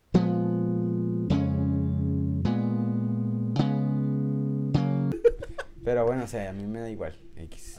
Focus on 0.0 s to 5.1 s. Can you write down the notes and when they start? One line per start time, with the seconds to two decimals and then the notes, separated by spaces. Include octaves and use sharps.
0.14 A#2 F3 G#3 B3
1.30 F2 C#3 G#3 C#4
2.45 A#2 G#3 B3
3.59 C#3 G#3 B3
4.74 C#3 F#3 A#3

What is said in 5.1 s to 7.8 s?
Pero bueno, o sea, a mí me da igual, X.